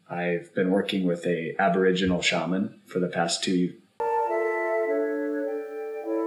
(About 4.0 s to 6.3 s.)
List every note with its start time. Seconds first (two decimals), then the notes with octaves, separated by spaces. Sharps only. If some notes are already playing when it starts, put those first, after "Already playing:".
Already playing: A#4 D5 A5
4.26 F4 A4 E5
4.85 D4 A4 C#5
5.43 A4 D5 G5
6.02 E4 A4 C#5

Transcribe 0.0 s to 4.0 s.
I've been working with a Aboriginal shaman for the past two,